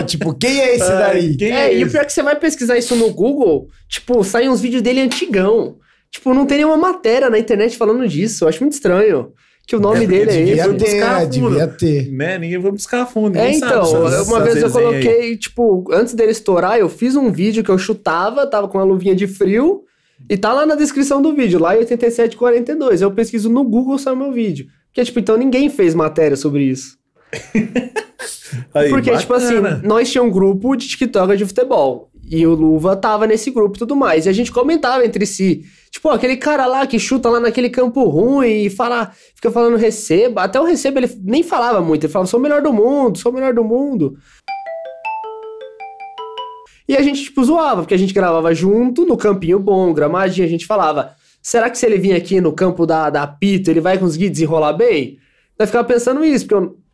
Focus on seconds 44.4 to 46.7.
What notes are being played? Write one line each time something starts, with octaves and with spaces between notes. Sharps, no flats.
G5
E5
C5
G5 A5
A4
A4
C5
G5
G5
A4 B5
C5 B5